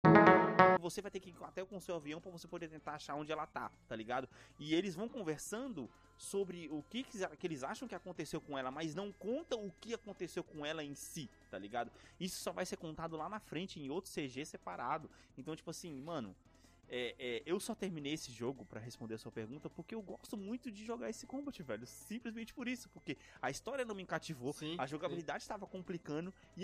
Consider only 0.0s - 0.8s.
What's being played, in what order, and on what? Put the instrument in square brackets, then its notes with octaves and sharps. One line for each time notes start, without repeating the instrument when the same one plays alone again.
[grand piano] E3 A3 E4 G#4 [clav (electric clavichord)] F#3
[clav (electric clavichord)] G#3
F#3
F#3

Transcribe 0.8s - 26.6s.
e você vai ter que ir até com o seu avião pra você poder tentar achar onde ela tá, tá ligado? E eles vão conversando sobre o que, que eles acham que aconteceu com ela, mas não contam o que aconteceu com ela em si, tá ligado? Isso só vai ser contado lá na frente, em outro CG separado. Então, tipo assim, mano, é, é, eu só terminei esse jogo, pra responder a sua pergunta, porque eu gosto muito de jogar esse combat, velho. Simplesmente por isso, porque a história não me cativou, Sim, a jogabilidade estava complicando, e